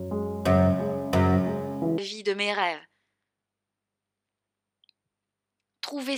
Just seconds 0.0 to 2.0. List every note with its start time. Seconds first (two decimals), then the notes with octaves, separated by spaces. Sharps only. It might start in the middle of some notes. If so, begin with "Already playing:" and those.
Already playing: F#2
0.11 G#3
0.45 F#2 C#3
0.79 G#3
1.13 F#2 C#3
1.47 G#3
1.82 E3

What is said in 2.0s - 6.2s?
vie, de mes rêves. Trouvez